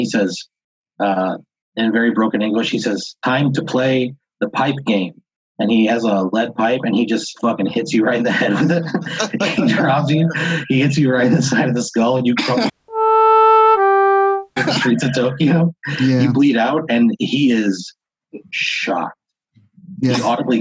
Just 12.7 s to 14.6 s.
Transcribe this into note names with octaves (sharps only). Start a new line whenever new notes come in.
A4
G4